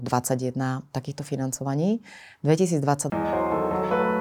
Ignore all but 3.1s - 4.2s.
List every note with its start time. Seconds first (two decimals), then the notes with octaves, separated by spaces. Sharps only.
3.12 E2 D#5
3.32 F#3 C5
3.52 D#3 A4
3.71 F#3 A4
3.91 A3 B4